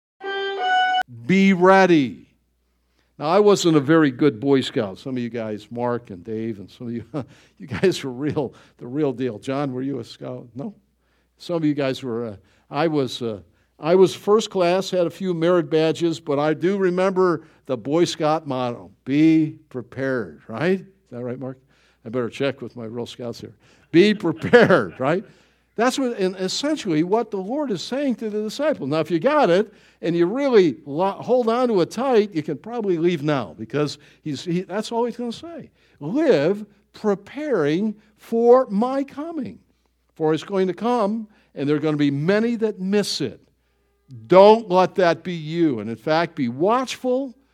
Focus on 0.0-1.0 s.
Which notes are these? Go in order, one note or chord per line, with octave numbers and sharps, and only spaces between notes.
G4
F#5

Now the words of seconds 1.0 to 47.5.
Be ready. Now, I wasn't a very good Boy Scout. Some of you guys, Mark and Dave, and some of you, you guys were real, the real deal. John, were you a scout? No. Some of you guys were. Uh, I was. Uh, I was first class, had a few merit badges, but I do remember the Boy Scout motto: "Be prepared." Right? Is that right, Mark? I better check with my real scouts here. Be prepared. Right? That's what, essentially what the Lord is saying to the disciples. Now, if you got it and you really hold on to it tight, you can probably leave now because he's, he, that's all he's going to say. Live preparing for my coming. For it's going to come, and there are going to be many that miss it. Don't let that be you. And in fact, be watchful